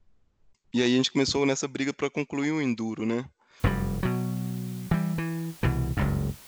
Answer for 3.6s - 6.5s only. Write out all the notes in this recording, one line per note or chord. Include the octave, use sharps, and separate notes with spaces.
F1 F#2 C3 G3
B2 F#3
E3 G3
E3
C2 B2 E3
F#1 C#2 G2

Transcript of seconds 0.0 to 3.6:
e aí a gente começou nessa briga para concluir o Enduro, né?